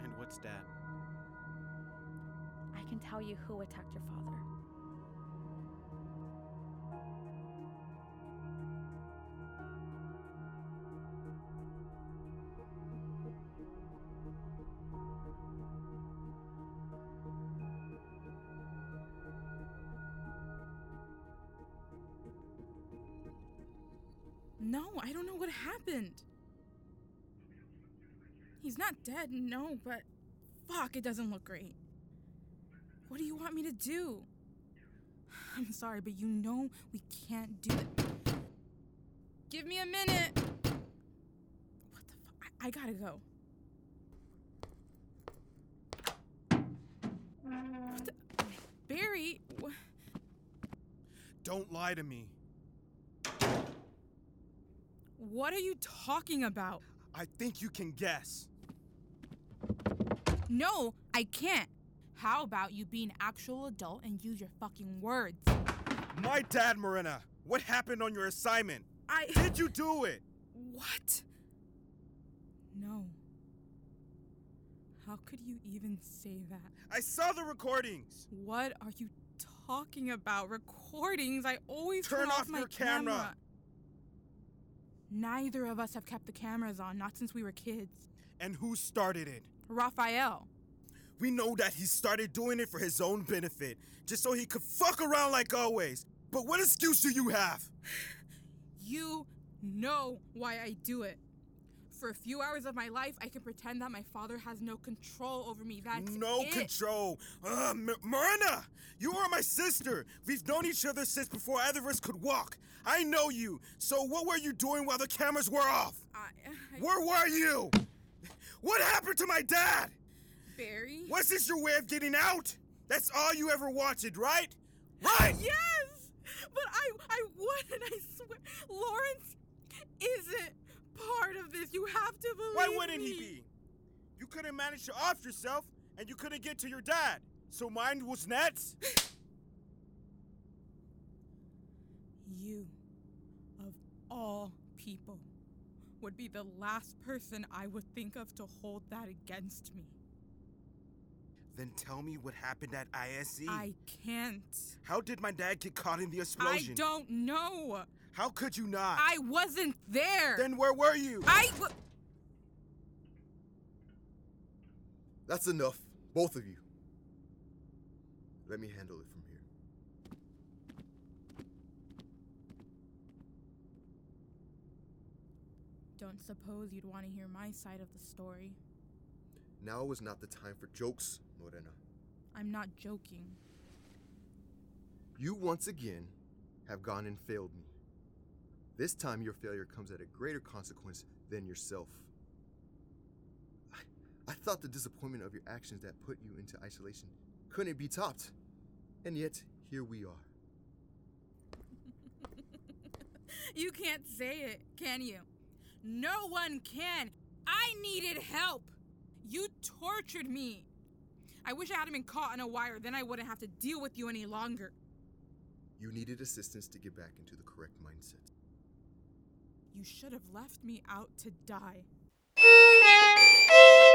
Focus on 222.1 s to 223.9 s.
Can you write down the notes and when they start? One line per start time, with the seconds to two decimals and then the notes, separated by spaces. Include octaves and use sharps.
222.39 A#4 E7
222.85 G#4
223.18 D7
223.52 C5 E5